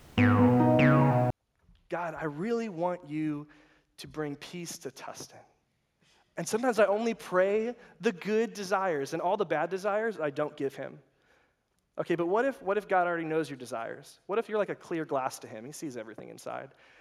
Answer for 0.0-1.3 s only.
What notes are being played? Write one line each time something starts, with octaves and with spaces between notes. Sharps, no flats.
G#2 B3
B3
B2
D#4
C#3 B3
D#4
B2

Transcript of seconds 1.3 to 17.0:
God, I really want you to bring peace to Tustin. And sometimes I only pray the good desires, and all the bad desires I don't give him. Okay, but what if, what if God already knows your desires? What if you're like a clear glass to him? He sees everything inside.